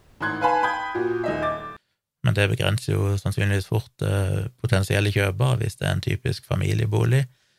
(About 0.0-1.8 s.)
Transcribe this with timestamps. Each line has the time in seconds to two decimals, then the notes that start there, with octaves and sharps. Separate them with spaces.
0.21 G#1 A2 C6 F#6 G#6
0.41 B4 F5 G#5 A5 B5 C6
0.63 G5 B5 D#6 G6 G#6
0.95 A#2 F#4
1.24 D#1 D#5 E5
1.42 D6 A6